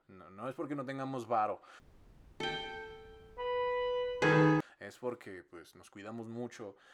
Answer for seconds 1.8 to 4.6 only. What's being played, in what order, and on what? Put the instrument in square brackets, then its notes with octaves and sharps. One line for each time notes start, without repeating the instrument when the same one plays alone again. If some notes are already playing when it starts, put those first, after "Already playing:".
[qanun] A4 G5
[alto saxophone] B4
[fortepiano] D#3 B4 [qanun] G#4 [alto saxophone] A4